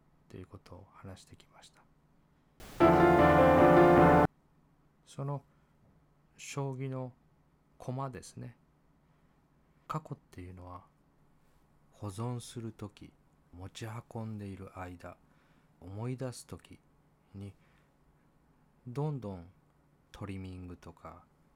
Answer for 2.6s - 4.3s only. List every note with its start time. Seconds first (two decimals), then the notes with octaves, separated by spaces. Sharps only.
2.80 E2 D3 F3 E4
3.00 F4
3.18 E2 D3 F3 D4
3.39 C4
3.57 E2 D3 F3 D4
3.77 F4
3.96 E2 D3 F3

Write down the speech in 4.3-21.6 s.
その将棋の駒ですね過去っていうのは保存する時持ち運んでいる間思い出す時にどんどんトリミングとか